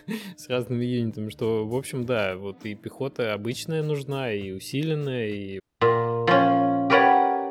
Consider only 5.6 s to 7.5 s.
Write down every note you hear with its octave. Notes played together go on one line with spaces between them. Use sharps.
A#2
F3 C#4
G4 A#4 B4 C#5 D5 F#5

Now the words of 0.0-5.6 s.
с разными юнитами, что, в общем, да, вот и пехота обычная нужна, и усиленная, и,